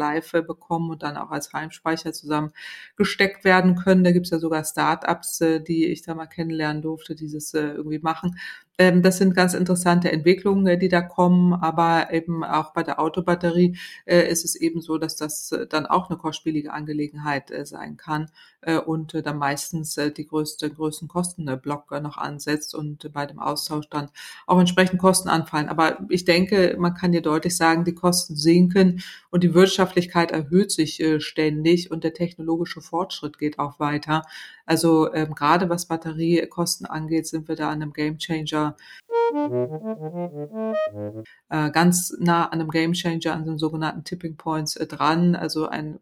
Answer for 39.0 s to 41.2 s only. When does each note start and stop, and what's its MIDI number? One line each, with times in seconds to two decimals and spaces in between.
39.12 39.29 70
39.32 39.46 62
39.46 39.64 47
39.66 39.76 51
39.81 39.92 57
39.97 40.07 51
40.10 40.25 53
40.30 40.44 50
40.51 40.71 57
40.72 40.86 75
40.89 41.08 44
41.09 41.20 45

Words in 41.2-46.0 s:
äh, ganz nah an einem Gamechanger, an den sogenannten Tipping Points äh, dran, also ein